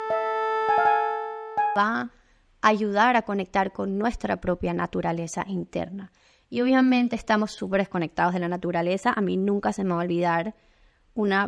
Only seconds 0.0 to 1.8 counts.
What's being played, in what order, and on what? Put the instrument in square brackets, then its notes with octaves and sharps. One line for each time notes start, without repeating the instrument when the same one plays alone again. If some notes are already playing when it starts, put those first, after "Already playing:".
Already playing: [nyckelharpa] A4
[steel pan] E5
G#5
F5
G#5
G#5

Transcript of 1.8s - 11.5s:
va a ayudar a conectar con nuestra propia naturaleza interna. Y obviamente estamos súper desconectados de la naturaleza. A mí nunca se me va a olvidar una